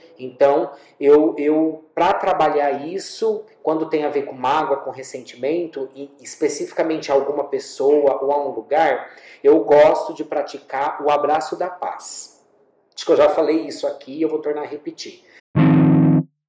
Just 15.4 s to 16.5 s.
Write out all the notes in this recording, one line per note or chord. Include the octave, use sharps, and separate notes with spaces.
D#3 F3 G3 C4 D#4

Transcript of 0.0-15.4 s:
Então, eu, eu para trabalhar isso, quando tem a ver com mágoa, com ressentimento, e especificamente a alguma pessoa ou a um lugar, eu gosto de praticar o abraço da paz. Acho que eu já falei isso aqui e eu vou tornar a repetir.